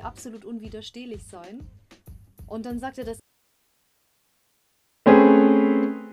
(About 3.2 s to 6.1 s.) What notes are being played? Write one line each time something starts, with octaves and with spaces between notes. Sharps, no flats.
A3 C4 C#4 G#4 B4